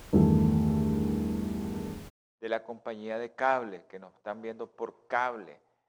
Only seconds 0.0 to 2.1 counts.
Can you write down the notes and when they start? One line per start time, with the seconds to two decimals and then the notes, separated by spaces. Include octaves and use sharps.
0.13 E2 G2 D#3 A3